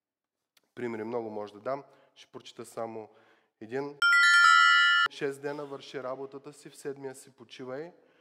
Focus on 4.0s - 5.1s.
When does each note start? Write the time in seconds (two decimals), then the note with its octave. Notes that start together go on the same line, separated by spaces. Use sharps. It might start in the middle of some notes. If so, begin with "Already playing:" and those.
4.02 F6
4.13 B6
4.23 A6
4.34 F6
4.44 E6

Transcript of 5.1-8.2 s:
Шест дена върши работата си, в седмия си почивай,